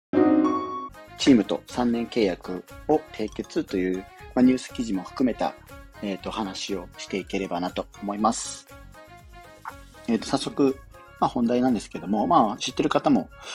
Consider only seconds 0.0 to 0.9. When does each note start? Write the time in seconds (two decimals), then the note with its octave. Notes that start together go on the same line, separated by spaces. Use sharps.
0.13 C4 D4 D#4 F#4
0.44 C#6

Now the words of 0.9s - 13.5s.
チームと3年契約を締結という、ま あ、ニュース記事も含めた、えっ、と、話をしていければなと思います。えっ、と、早速、まあ、本題なんですけども、まあ、知ってる方も、